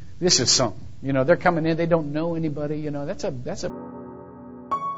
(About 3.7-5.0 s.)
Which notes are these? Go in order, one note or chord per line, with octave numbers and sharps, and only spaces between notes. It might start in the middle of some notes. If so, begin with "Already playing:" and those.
Already playing: F#1 E2 B2
C#6